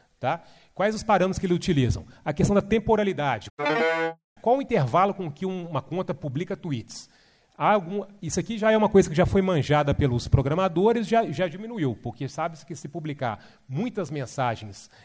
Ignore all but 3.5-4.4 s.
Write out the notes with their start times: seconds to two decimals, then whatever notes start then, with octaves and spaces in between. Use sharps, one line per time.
3.59 D3
3.64 D4
3.69 D#3
3.74 A#3
3.79 E3